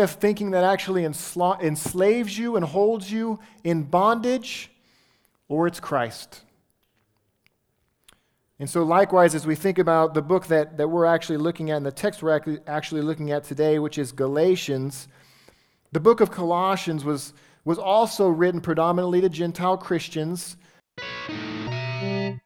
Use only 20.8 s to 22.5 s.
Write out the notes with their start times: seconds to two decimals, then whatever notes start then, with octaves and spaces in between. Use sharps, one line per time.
20.98 B4 C#5
21.29 A2 D#4
21.67 B2 E5 A#5
22.00 G3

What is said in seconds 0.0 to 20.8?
of thinking that actually ensla- enslaves you and holds you in bondage, or it's Christ. And so, likewise, as we think about the book that, that we're actually looking at, and the text we're actually looking at today, which is Galatians, the book of Colossians was, was also written predominantly to Gentile Christians,